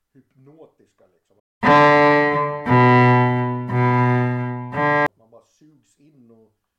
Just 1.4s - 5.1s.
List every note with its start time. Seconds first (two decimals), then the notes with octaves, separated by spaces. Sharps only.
1.63 D3
2.67 B2
3.70 B2
4.74 D3